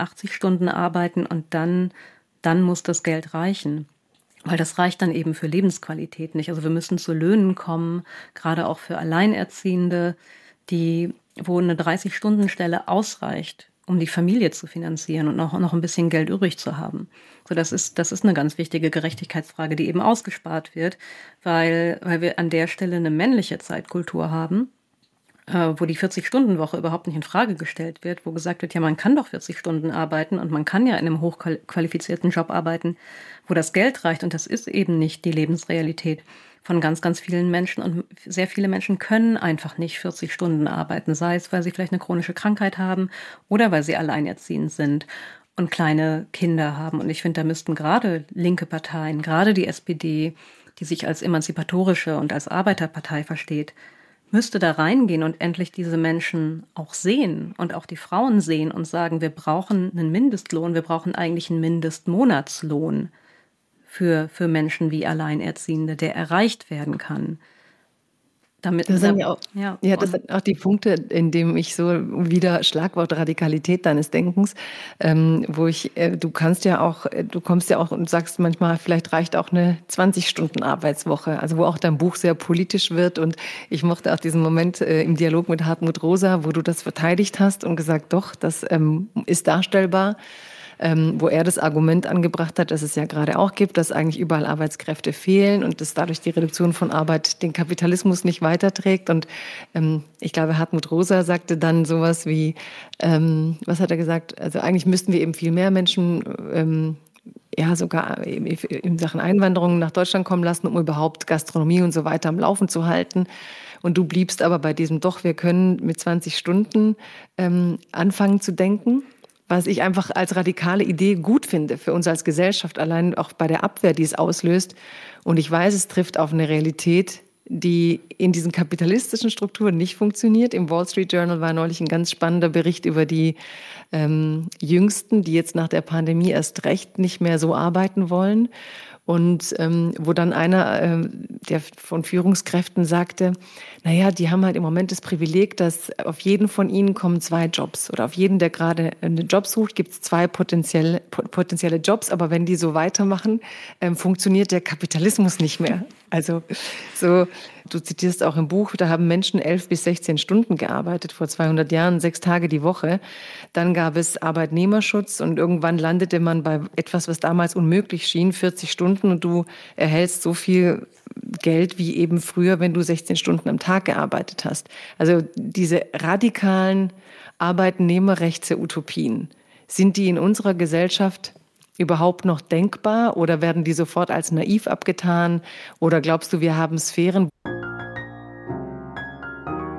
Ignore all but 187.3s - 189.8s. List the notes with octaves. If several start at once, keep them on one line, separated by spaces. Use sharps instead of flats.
A#1 A#2 F3 G#6
F6
G#6
A#6
C#2 C3 F#3
G#6
F6
D#2 D#3 F#3 D#6
C#6